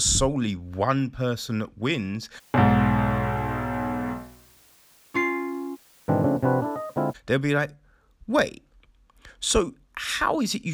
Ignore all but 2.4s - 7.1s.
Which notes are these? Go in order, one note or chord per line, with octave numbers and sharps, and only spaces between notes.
B1 G#2
C#4 F4 C7
G#2 B2 D#3 E3 C4 D4
C#3 F3 A3 C4 D4
C3 F3 C4 D4 F#4 B4
D4 E4 A4
D#5
D3 G#3 C4 E4 F4